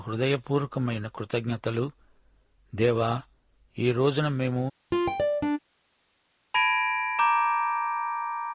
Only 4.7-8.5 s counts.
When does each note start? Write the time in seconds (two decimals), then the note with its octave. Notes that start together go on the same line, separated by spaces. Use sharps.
4.92 F4
5.08 G5
5.20 D5
5.42 D4
6.54 A5 B5 G#6 A#6 D7
7.19 A#5 D6 G6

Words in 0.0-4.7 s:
హృదయపూర్వకమైన కృతజ్ఞతలు. దేవా ఈ రోజున మేము